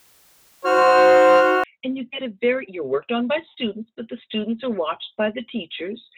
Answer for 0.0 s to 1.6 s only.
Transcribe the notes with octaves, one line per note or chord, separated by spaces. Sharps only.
D#4 F#4 C5 F6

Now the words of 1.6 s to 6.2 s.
And you get a very, you're worked on by students, but the students are watched by the teachers,